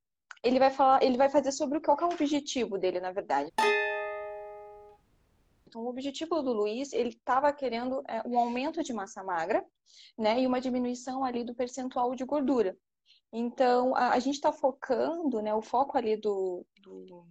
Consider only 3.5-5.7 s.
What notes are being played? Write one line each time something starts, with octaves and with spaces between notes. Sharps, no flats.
G#4 D#5 A5